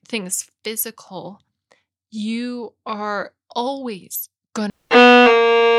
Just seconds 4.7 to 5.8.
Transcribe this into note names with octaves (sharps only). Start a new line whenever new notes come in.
B3
A#3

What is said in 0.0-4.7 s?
things physical, you are always going